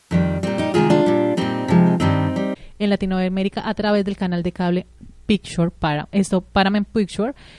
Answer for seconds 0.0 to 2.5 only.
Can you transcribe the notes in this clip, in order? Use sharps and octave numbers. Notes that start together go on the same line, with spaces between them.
F2 D#3 G3
A#2 G3 C4
D#4 G4
C3 D#3 G#3 F4 G#4
D4 F4
A#2 G3
A#2 G3 C4 D#4
C3 F3 G#3
G2 D#3 G3 C4 D#4
G3